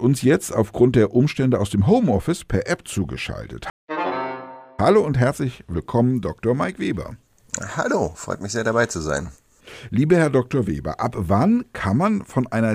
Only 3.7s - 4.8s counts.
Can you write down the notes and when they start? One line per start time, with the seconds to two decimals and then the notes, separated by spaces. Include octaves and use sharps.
3.90 D#3
3.97 F3
4.04 F#2
4.11 C3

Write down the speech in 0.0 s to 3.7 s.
uns jetzt aufgrund der Umstände aus dem Homeoffice per App zugeschaltet.